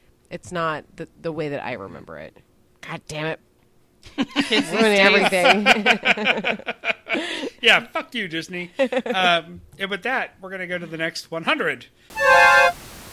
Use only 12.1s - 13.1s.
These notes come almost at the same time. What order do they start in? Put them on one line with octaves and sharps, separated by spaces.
A5 C#5 C5 G#5 F5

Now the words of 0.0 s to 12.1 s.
It's not the the way that I remember it. God damn it! Kids Ruining everything. Yeah, fuck you, Disney. um, and with that, we're going to go to the next 100.